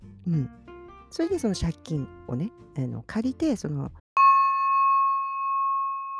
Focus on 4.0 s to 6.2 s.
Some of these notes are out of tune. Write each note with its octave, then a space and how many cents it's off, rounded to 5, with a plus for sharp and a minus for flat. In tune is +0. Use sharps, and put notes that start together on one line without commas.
C#6 -30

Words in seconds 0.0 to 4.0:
うん、それでその借金をねあの借りてその